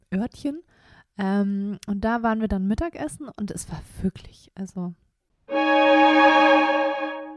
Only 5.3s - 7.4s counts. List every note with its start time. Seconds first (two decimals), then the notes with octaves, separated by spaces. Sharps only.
5.52 D#4 C#5 G#5